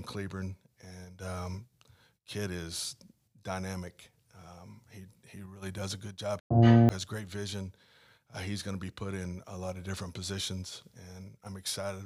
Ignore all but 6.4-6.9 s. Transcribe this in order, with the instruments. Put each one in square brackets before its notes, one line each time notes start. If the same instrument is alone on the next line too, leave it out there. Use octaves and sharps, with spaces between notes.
[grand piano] A#2